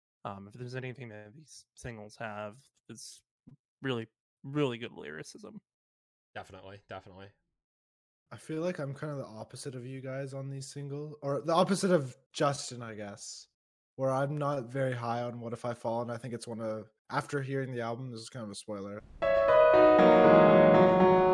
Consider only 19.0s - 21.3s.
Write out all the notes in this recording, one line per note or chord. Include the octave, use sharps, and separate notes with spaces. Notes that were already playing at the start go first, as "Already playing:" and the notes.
C#5 E5
B4 D#5
D#4 F#4
F#3 A#3
E3 G#3
F#3
F#3
F#3